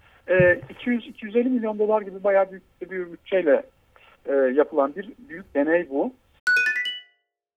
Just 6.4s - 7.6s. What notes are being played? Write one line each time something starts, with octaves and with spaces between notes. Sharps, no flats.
F#6
D#7
A6
B6
F#7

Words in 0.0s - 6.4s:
e, 200-250 milyon dolar gibi bayağı büyük bir bütçeyle e, yapılan bir büyük deney bu.